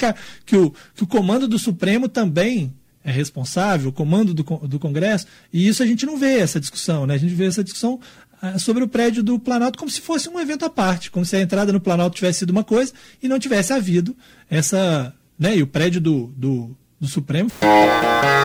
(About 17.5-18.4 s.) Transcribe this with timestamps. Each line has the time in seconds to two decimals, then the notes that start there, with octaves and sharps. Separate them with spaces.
17.62 G#2
17.82 A#2
18.02 A#2
18.22 C#3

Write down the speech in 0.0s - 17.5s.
que, a, que, o, que o comando do Supremo também é responsável, o comando do, do Congresso, e isso a gente não vê essa discussão, né? A gente vê essa discussão ah, sobre o prédio do Planalto como se fosse um evento à parte, como se a entrada no Planalto tivesse sido uma coisa e não tivesse havido essa. Né, e o prédio do, do, do Supremo